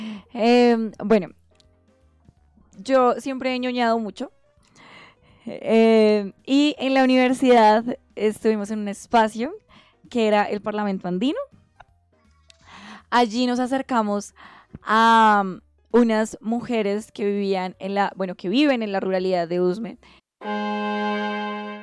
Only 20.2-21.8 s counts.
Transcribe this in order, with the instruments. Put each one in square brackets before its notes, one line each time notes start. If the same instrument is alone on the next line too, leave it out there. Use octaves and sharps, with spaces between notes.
[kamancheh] G#3 C5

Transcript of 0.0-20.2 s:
Em, bueno, yo siempre he ñoñado mucho. Em, y en la universidad estuvimos en un espacio que era el Parlamento Andino. Allí nos acercamos a unas mujeres que vivían en la, bueno, que viven en la ruralidad de Usme